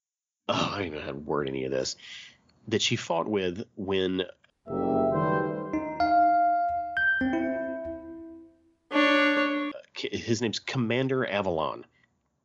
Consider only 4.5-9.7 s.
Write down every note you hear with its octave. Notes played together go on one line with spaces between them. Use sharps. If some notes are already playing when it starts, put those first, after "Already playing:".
F#1 F2 G3 A#3 G4 E5
D#3 F#3 G3 A3 B4 C5
D#4
F5
G6
C4
E4
D4 C#5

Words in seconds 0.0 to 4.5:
Oh, I don't even know how to word any of this. That she fought with when uh,